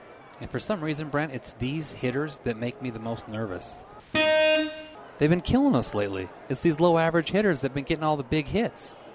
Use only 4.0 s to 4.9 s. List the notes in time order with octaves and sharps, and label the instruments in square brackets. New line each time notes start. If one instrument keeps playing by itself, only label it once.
[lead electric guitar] D#4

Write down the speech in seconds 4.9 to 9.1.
They've been killing us lately. It's these low average hitters that have been getting all the big hits.